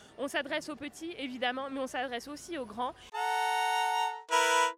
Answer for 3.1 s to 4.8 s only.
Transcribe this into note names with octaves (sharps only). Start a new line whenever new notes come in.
A4 F#5 A#5
E4 A#4 B4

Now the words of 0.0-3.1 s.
On s'adresse aux petits, évidemment, mais on s'adresse aussi aux grands.